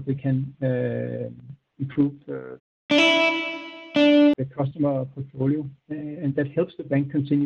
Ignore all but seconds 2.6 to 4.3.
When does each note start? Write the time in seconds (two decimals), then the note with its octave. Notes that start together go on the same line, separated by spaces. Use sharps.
2.91 D4
2.98 E4
3.96 D4